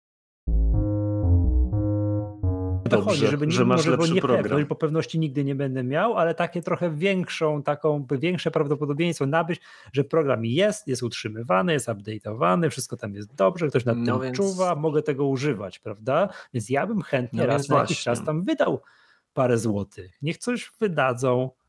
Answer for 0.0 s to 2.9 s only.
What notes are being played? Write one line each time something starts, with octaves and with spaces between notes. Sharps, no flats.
A1
G#2
F2
B1
G#2
F#2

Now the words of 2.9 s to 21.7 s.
o to dobrze, chodzi, żeby nie, że masz może nie pewność, bo pewności nigdy nie będę miał, ale takie trochę większą, taką większe prawdopodobieństwo nabyć, że program jest, jest utrzymywany, jest update'owany, wszystko tam jest dobrze, ktoś nad no tym więc... czuwa, mogę tego używać, prawda? Więc ja bym chętnie no raz na jakiś czas tam wydał parę złotych. Niech coś wydadzą,